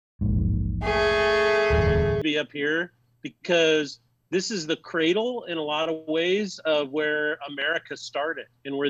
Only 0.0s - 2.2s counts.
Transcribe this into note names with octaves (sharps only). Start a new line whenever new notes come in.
E1 A#1 G#2
A3 G#4
D1 E2 G2